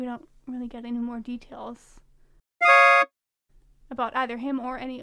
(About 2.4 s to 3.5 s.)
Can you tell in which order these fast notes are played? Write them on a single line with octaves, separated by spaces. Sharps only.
F5 D#6 C#5